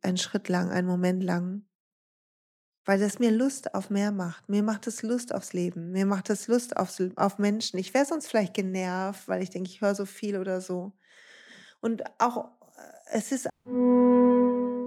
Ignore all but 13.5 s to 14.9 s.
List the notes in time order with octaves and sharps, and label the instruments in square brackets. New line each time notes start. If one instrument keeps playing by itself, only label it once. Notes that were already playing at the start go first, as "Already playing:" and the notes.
[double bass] G#3 B3